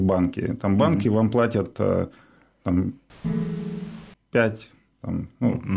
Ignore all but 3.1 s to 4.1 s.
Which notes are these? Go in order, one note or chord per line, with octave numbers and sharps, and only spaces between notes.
E3 F#3 G#3 A3